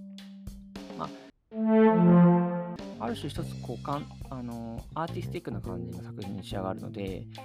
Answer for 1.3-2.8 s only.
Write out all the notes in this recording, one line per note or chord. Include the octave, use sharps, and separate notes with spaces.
A3
F3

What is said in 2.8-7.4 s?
ある種一つこうかんあのアーティスティックな感じの作品に仕上がるので